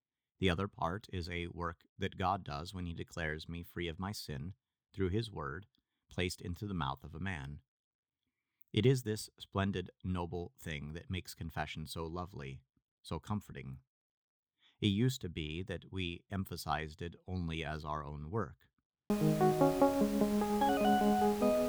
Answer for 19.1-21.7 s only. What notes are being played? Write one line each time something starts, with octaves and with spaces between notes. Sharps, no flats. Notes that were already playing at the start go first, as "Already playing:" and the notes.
Already playing: G#3 D#5
D#3
F#4
C#4
C#4
G#3
G#3
G#4
C#4 G#5
F#5
D#5
G#3 F#5
G#3
G#4
B3 D#5